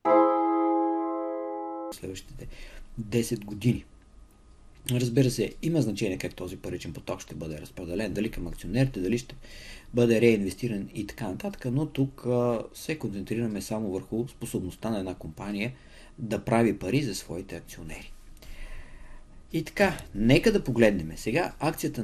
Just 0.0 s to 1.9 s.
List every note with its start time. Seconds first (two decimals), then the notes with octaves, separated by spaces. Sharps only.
0.05 E4 G#4 C5 E5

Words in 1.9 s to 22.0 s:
следващите 10 години. Разбира се, има значение как този паричен поток ще бъде разпределен, дали към акционерите, дали ще бъде реинвестиран и така нататък, но тук а, се концентрираме само върху способността на една компания да прави пари за своите акционери. И така, нека да погледнем сега акцията